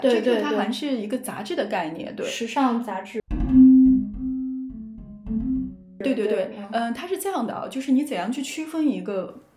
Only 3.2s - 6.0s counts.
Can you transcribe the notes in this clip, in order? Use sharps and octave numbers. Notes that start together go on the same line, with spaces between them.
D#4
C#4
C4
G#3
C4
A3
G#3
A3
C4
F#3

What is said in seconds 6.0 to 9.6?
对对对，嗯，它是这样的啊，就是你怎样去区分一个。